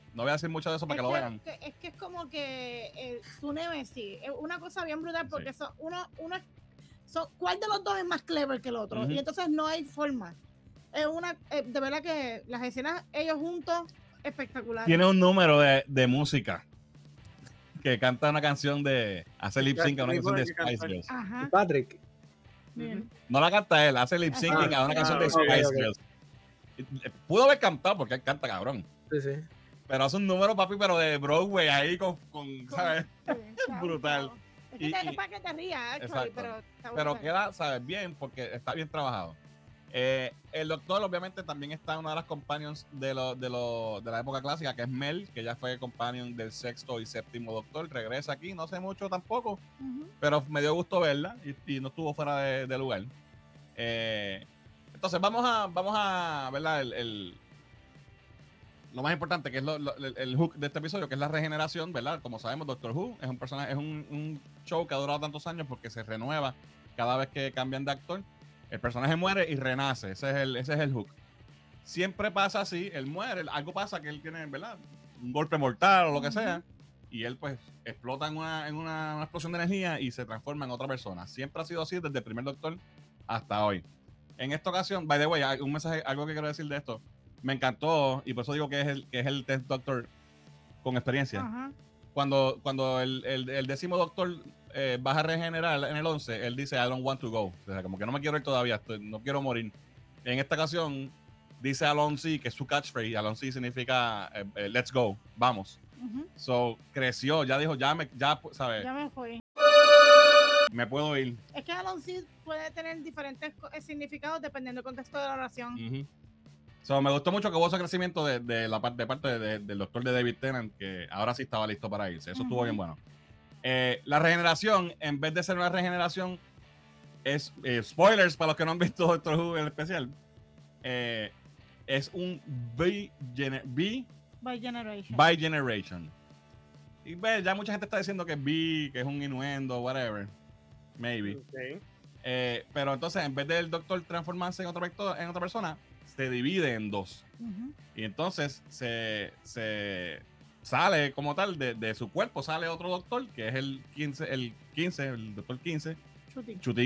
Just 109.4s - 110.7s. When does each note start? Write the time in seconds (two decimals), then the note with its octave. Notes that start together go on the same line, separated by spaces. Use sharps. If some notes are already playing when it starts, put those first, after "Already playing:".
109.60 D5 D#6 F#6